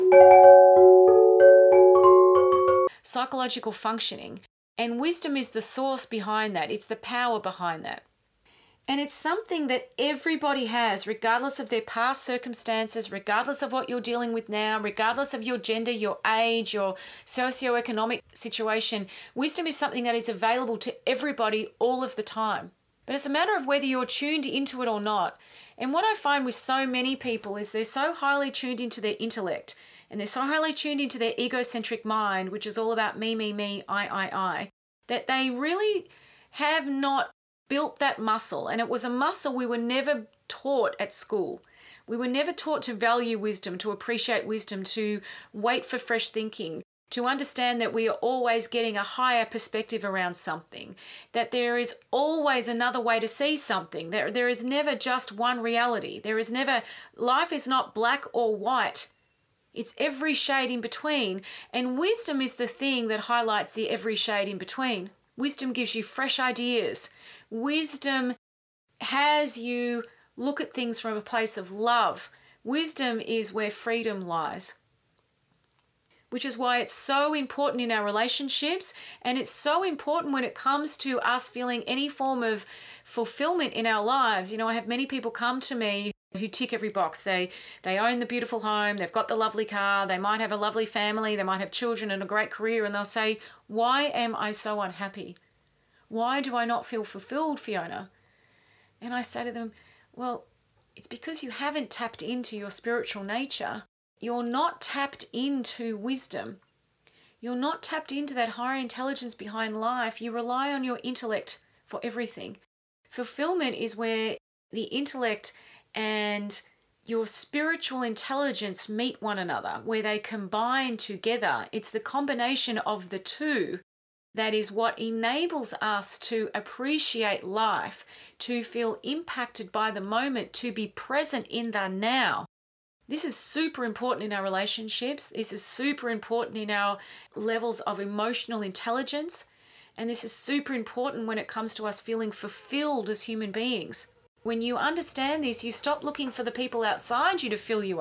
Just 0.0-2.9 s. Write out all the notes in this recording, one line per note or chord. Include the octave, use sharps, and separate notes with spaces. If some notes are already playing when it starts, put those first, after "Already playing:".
Already playing: F#4
C#5 G#5
F#5
G#5
C#5
F#4
A4
C#5
F#4 G#5
C#6
F#4 C6
C5 C#6
C#6
C5 C#6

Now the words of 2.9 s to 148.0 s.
psychological functioning. And wisdom is the source behind that, it's the power behind that. And it's something that everybody has, regardless of their past circumstances, regardless of what you're dealing with now, regardless of your gender, your age, your socioeconomic situation. Wisdom is something that is available to everybody all of the time. But it's a matter of whether you're tuned into it or not. And what I find with so many people is they're so highly tuned into their intellect and they're so highly tuned into their egocentric mind, which is all about me, me, me, I, I, I, that they really have not built that muscle. And it was a muscle we were never taught at school. We were never taught to value wisdom, to appreciate wisdom, to wait for fresh thinking, to understand that we are always getting a higher perspective around something, that there is always another way to see something. There, there is never just one reality. There is never, life is not black or white. It's every shade in between. And wisdom is the thing that highlights the every shade in between. Wisdom gives you fresh ideas. Wisdom has you look at things from a place of love. Wisdom is where freedom lies. Which is why it's so important in our relationships, and it's so important when it comes to us feeling any form of fulfillment in our lives. You know, I have many people come to me who tick every box. They they own the beautiful home, they've got the lovely car, they might have a lovely family, they might have children and a great career and they'll say, "Why am I so unhappy? Why do I not feel fulfilled, Fiona?" And I say to them, "Well, it's because you haven't tapped into your spiritual nature. You're not tapped into wisdom. You're not tapped into that higher intelligence behind life. You rely on your intellect for everything. Fulfillment is where the intellect and your spiritual intelligence meet one another, where they combine together. It's the combination of the two that is what enables us to appreciate life, to feel impacted by the moment, to be present in the now. This is super important in our relationships. This is super important in our levels of emotional intelligence. And this is super important when it comes to us feeling fulfilled as human beings. When you understand this, you stop looking for the people outside you to fill you